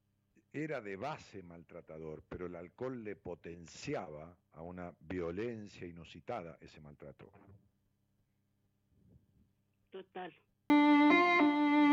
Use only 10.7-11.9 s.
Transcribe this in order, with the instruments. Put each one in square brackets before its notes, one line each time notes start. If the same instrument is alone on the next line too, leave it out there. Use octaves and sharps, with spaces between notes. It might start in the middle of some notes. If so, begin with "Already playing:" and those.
Already playing: [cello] D4
F4
D4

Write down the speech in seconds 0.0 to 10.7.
era de base maltratador, pero el alcohol le potenciaba a una violencia inusitada ese maltrato. Total,